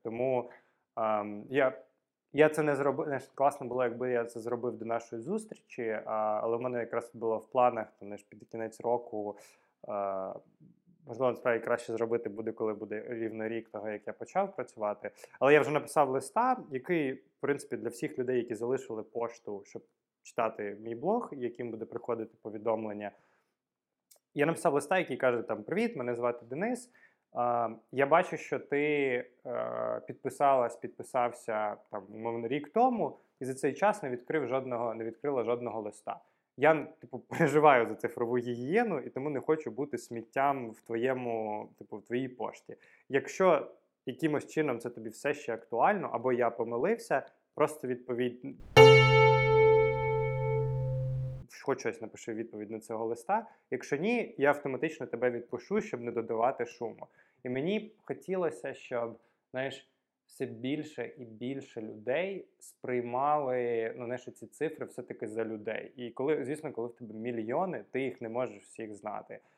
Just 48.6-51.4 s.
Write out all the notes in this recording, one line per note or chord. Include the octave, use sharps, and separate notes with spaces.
C3 A4 C5 F7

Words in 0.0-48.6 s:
Тому ем, я Я це не зробив. Класно було, якби я це зробив до нашої зустрічі, але в мене якраз було в планах там, під кінець року. А, можливо, насправді краще зробити буде, коли буде рівно рік того, як я почав працювати. Але я вже написав листа, який, в принципі, для всіх людей, які залишили пошту, щоб читати мій блог, яким буде приходити повідомлення. Я написав листа, який каже: там Привіт, мене звати Денис. Я бачу, що ти е, підписалась, підписався там, умовно, рік тому, і за цей час не відкрив жодного, не відкрила жодного листа. Я типу переживаю за цифрову гігієну і тому не хочу бути сміттям в твоєму, типу, в твоїй пошті. Якщо якимось чином це тобі все ще актуально, або я помилився, просто відповідь,